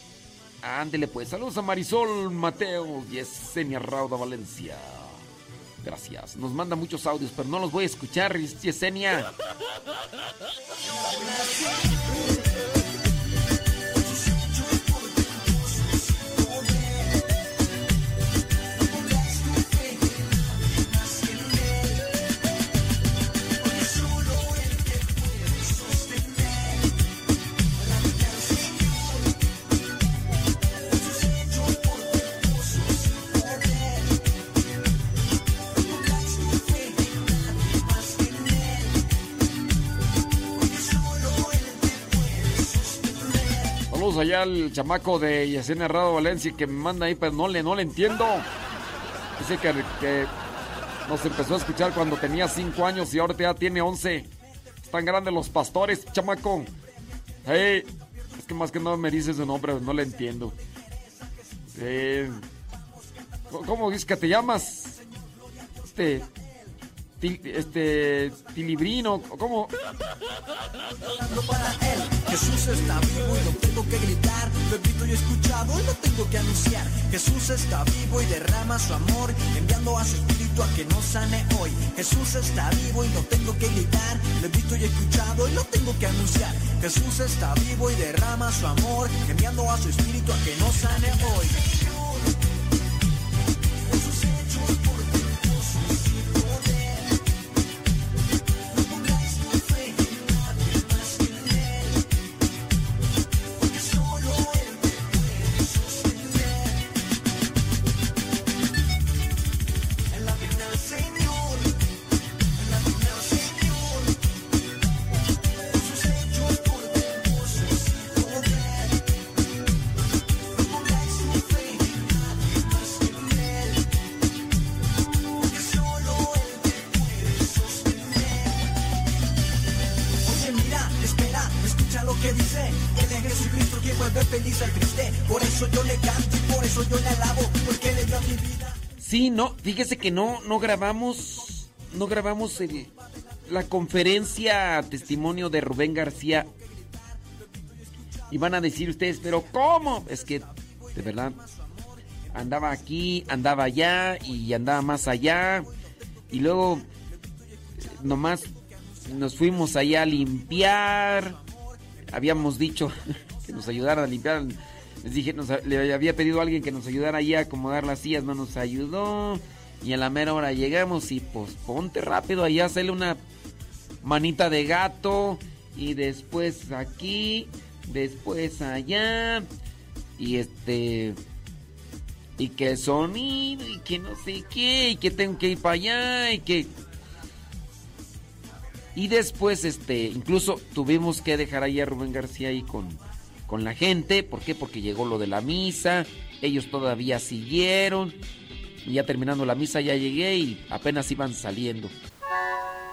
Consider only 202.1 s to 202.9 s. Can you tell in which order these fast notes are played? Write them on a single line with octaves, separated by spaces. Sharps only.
C#5 A5 F#4 B5